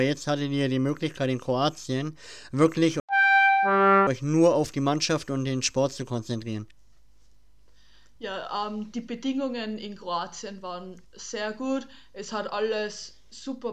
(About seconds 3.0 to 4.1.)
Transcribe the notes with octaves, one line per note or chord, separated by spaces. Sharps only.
G5
G3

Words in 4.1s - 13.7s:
euch nur auf die Mannschaft und den Sport zu konzentrieren. Ja, ähm, die Bedingungen in Kroatien waren sehr gut. Es hat alles super